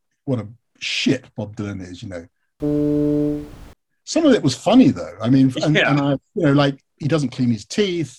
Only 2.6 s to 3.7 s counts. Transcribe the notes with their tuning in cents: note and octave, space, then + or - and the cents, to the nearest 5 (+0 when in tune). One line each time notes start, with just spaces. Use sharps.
D3 +10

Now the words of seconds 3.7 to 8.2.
Some of it was funny though. I mean, and, Yeah. and I, you know, like he doesn't clean his teeth.